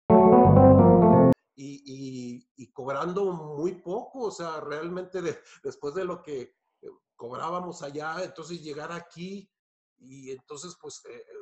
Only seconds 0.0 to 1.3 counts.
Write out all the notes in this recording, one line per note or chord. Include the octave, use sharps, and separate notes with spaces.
F#3 A3
B3
G1
C4
F3 A#3
A3
C3